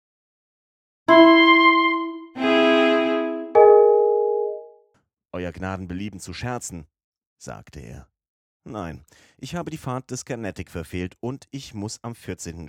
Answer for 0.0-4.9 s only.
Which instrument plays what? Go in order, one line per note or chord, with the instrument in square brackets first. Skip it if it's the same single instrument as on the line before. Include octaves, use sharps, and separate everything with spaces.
[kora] E4 [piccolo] C6
[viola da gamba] C4 E4 G#4
[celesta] G#4 A#4 D#5 G#5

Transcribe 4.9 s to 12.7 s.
Euer Gnaden belieben zu scherzen, sagte er. Nein, ich habe die Fahrt des Carnatic verfehlt und ich muss am 14.